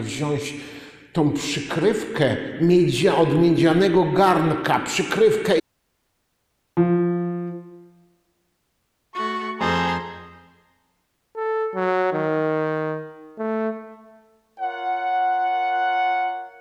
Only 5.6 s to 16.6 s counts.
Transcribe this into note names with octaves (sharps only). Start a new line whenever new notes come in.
F3
A3 F#4 C#6
F2 G#4 A4 C5 A#5 C6
A4
F#3
D#3
A3
F4 A#4 C#5 F#5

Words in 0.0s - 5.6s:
wziąć tą przykrywkę miedzia, od miedzianego garnka, przykrywkę